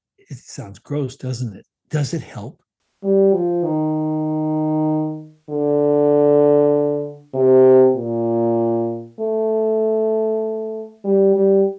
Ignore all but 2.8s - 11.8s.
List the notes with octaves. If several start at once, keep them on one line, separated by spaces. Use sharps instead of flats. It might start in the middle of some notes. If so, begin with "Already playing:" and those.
G3
F3
D#3
D3
C3
A#2
A3
G3
G3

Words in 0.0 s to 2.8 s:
it sounds gross, doesn't it? Does it help